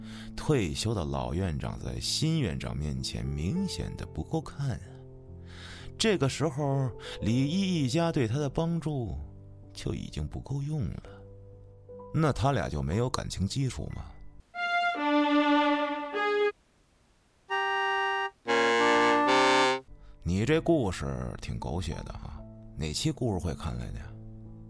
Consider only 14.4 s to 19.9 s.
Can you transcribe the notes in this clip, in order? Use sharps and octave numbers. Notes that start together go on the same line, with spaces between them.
F5
D4
G#4
G4 A#5
A#2 C#4 G#5
D4
C3